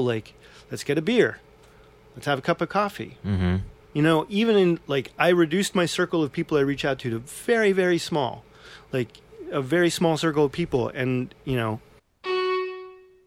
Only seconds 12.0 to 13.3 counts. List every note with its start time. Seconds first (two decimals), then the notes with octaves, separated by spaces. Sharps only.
12.24 F#4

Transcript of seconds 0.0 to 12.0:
like, let's get a beer, let's have a cup of coffee. Mm-hmm. You know, even in like I reduced my circle of people I reach out to to very very small, like a very small circle of people, and you know,